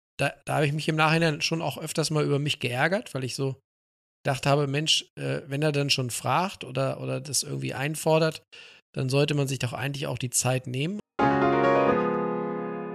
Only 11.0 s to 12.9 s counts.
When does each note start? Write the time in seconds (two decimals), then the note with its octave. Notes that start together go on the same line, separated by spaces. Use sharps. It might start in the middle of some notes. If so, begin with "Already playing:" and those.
11.19 C#3 G#3 C#4 F4 G#4
11.30 F#4
11.41 F4 G#4
11.52 F#4 A#4
11.64 A#4 C#5
11.75 B4 D#5
11.87 F3 G#3 B3